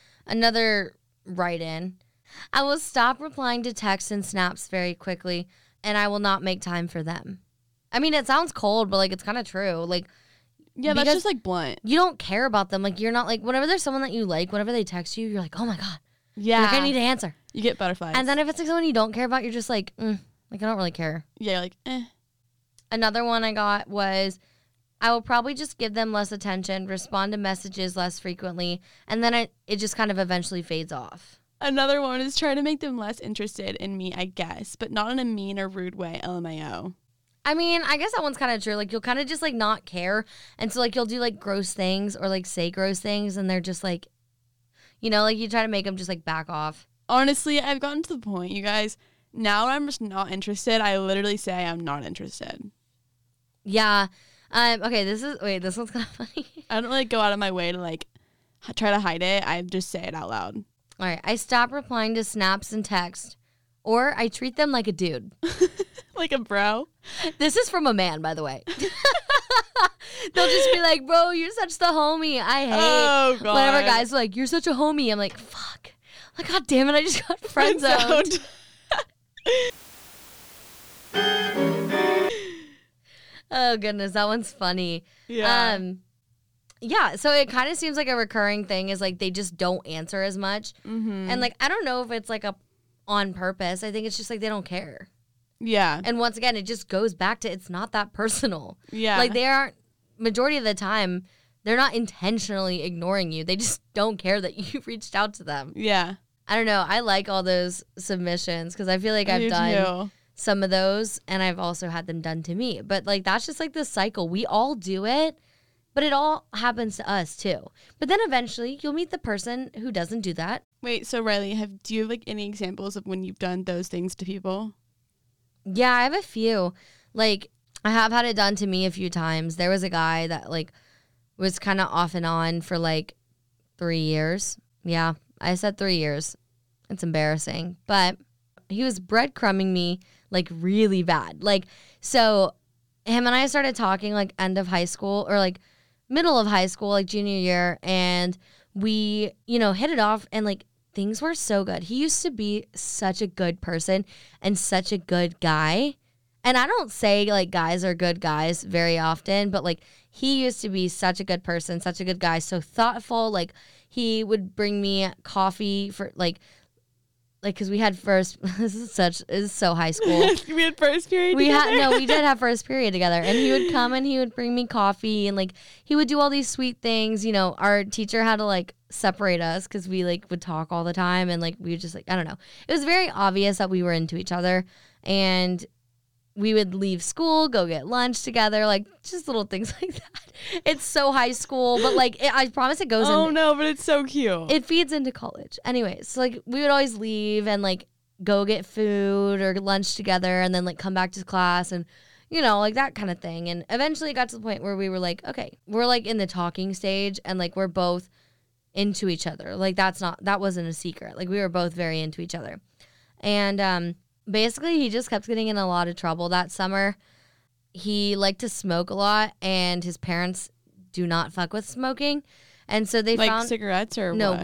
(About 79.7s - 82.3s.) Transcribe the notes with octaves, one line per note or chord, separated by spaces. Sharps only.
G3 G#4 A4 F#5 G5 G6
E3 G3 G#3 C#4 A#4 C#5
G3 D#4 F#4 G#4 D5 A6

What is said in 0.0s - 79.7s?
another write in. I will stop replying to texts and snaps very quickly, and I will not make time for them. I mean, it sounds cold, but like it's kind of true. Like Yeah, that's just like blunt. you don't care about them. Like you're not like whenever there's someone that you like, whenever they text you, you're like, oh my god, Yeah. like I need to answer. you get butterflies. And then if it's like someone you don't care about, you're just like, mm, like I don't really care. yeah, like, eh. Another one I got was I will probably just give them less attention, respond to messages less frequently, and then it, it just kind of eventually fades off. Another one is try to make them less interested in me, I guess, but not in a mean or rude way, LMAO. I mean, I guess that one's kind of true. Like you'll kind of just like not care, and so like you'll do like gross things or like say gross things, and they're just like, you know, like you try to make them just like back off. Honestly, I've gotten to the point, you guys. Now I'm just not interested. I literally say I'm not interested. Yeah. Um. Okay. This is wait. This one's kind of funny. I don't really go out of my way to like h- try to hide it. I just say it out loud. All right. I stop replying to snaps and text, or I treat them like a dude. Like a bro. This is from a man, by the way. They'll just be like, "Bro, you're such the homie." I hate Oh, God. whenever guys are like, "You're such a homie." I'm like, "Fuck." Like, God damn it! I just got friend zoned.